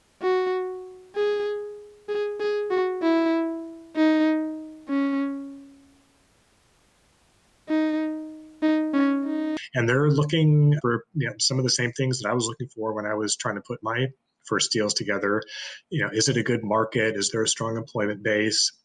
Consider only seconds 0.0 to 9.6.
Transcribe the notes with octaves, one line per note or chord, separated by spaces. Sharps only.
F#4
G#4
G#4
G#4
F#4
E4
D#4
C#4
D#4
D#4
C#4
D#4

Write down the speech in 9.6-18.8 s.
And they're looking for, you know, some of the same things that I was looking for when I was trying to put my first deals together. You know, is it a good market? Is there a strong employment base?